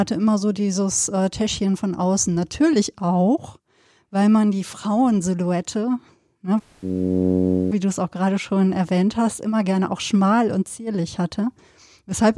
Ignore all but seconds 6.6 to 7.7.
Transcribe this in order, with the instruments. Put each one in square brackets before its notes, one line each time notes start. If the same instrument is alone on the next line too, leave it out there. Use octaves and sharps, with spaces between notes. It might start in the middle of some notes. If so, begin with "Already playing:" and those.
[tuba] F#2